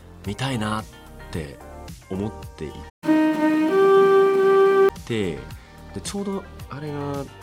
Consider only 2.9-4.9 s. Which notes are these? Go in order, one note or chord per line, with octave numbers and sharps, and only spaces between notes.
D#4
D#4
G4
G4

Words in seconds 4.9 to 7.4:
てでちょうどあれが